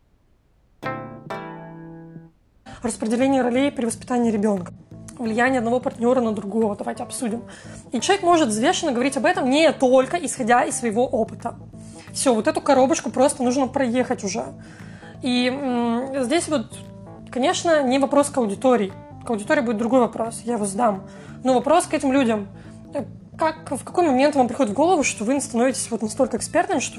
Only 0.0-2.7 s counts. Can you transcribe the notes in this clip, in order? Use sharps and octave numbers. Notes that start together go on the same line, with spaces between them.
D2 A#2 C4 E4
E3 G3 A3 D4 E4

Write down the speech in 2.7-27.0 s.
Распределение ролей при воспитании ребенка влияние одного партнера на другого, давайте обсудим. И человек может взвешенно говорить об этом не только исходя из своего опыта. Все, вот эту коробочку просто нужно проехать уже. И м- здесь вот, конечно, не вопрос к аудитории. К аудитории будет другой вопрос, я его задам. Но вопрос к этим людям. как, в какой момент вам приходит в голову, что вы становитесь вот настолько экспертными, что